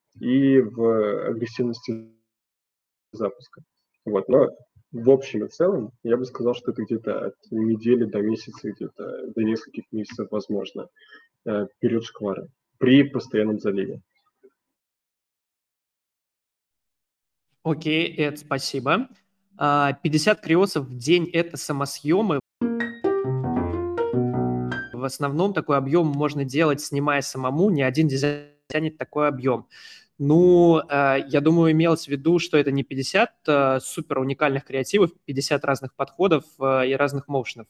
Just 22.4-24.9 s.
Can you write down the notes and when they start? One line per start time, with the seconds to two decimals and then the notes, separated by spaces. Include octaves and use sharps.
22.61 A#3
22.80 A#6
23.04 G4
23.24 C3
23.44 E2
23.56 F2
23.73 F4
23.98 A#4
24.13 B2
24.33 B1
24.72 G6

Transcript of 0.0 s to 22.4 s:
и в агрессивности запуска. Вот, но в общем и целом я бы сказал, что это где-то от недели до месяца, где-то до нескольких месяцев возможно э, период шквара при постоянном заливе. Окей, Эд, спасибо. 50 а, криосов в день– это самосъемы.